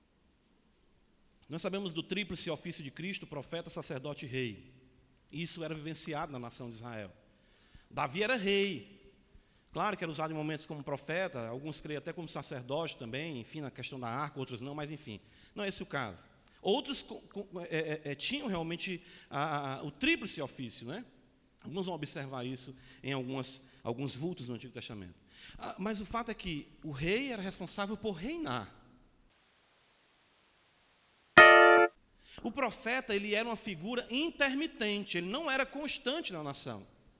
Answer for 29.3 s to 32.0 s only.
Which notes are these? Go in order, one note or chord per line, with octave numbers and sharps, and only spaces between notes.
F4 A4 D5 D#5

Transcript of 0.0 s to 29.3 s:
Nós sabemos do tríplice ofício de Cristo, profeta, sacerdote e rei. Isso era vivenciado na nação de Israel. Davi era rei. Claro que era usado em momentos como profeta, alguns creem até como sacerdote também, enfim, na questão da arca, outros não, mas enfim. Não é esse o caso. Outros é, é, é, tinham realmente a, a, o tríplice ofício, né? Alguns vão observar isso em algumas, alguns vultos do Antigo Testamento. Ah, mas o fato é que o rei era responsável por reinar.